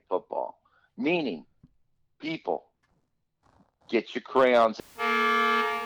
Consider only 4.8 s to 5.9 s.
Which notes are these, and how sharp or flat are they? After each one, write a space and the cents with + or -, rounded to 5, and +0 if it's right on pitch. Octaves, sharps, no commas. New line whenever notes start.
A#3 +0 A4 -40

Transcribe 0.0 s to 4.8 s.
Football. Meaning, people, get your crayons